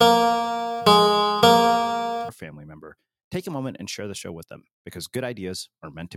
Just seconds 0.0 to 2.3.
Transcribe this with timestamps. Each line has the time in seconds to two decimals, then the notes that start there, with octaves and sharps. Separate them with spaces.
0.01 A#3
0.87 G#3
1.43 A#3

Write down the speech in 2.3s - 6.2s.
a family member, take a moment and share the show with them because good ideas are meant to